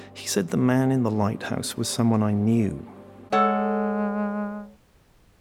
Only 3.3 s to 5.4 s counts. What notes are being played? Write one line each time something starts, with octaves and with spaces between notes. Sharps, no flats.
G#3 A4 C#5 F#5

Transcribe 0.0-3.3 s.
He said the man in the lighthouse was someone I knew,